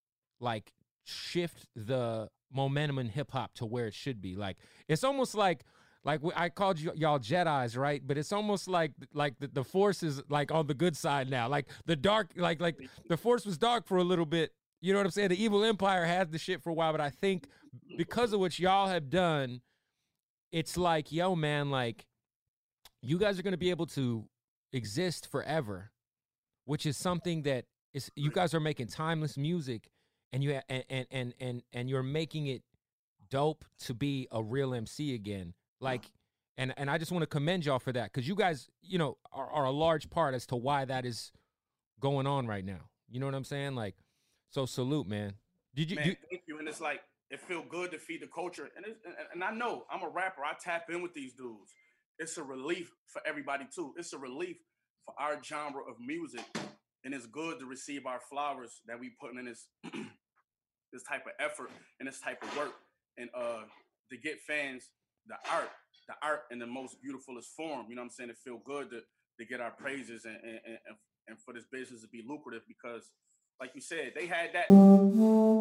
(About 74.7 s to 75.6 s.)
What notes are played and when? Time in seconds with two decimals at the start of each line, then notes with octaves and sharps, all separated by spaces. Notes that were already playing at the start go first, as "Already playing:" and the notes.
Already playing: G3
75.12 A3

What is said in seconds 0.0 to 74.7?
like shift the momentum in hip hop to where it should be like it's almost like like I called you y'all Jedi's, right? But it's almost like like the, the force is like on the good side now. Like the dark, like like the force was dark for a little bit. You know what I'm saying? The evil empire has the shit for a while, but I think because of what y'all have done, it's like, yo, man, like you guys are gonna be able to exist forever, which is something that is you guys are making timeless music, and you and and and and, and you're making it dope to be a real MC again. Like, and and I just want to commend y'all for that because you guys, you know, are, are a large part as to why that is going on right now. You know what I'm saying? Like, so salute, man. Did you? Man, you thank you. And it's like, it feel good to feed the culture. And, it's, and, and I know I'm a rapper. I tap in with these dudes. It's a relief for everybody too. It's a relief for our genre of music. And it's good to receive our flowers that we putting in this this type of effort and this type of work. And uh to get fans the art, the art in the most beautifulest form. You know what I'm saying? It feel good to to get our praises and and, and, and for this business to be lucrative because like you said, they had that.